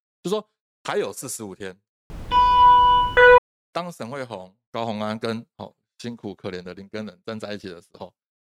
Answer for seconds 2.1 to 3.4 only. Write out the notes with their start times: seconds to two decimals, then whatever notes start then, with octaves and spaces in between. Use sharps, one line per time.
2.32 B4
3.17 B4